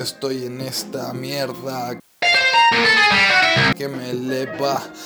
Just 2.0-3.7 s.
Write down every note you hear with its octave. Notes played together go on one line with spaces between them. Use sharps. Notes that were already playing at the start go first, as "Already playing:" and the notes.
F5
C5
A#5
A#2
A4
G#4
G3
F#4
E4
C2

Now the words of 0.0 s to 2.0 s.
estoy en esta mierda